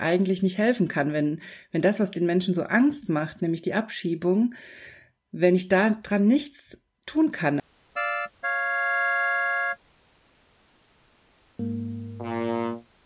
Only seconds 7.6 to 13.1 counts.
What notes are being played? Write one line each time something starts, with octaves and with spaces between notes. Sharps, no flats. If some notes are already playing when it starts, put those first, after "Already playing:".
D5 F5 E6
C#5 F5
G#2 A#3
A#2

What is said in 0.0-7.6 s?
eigentlich nicht helfen kann, wenn, wenn das, was den Menschen so Angst macht, nämlich die Abschiebung, wenn ich da dran nichts tun kann.